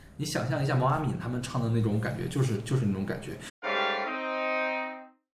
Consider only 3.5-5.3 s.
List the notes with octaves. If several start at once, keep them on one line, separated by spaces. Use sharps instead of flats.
G#2 G3 A3 C#4 G4 F5
C4 D#4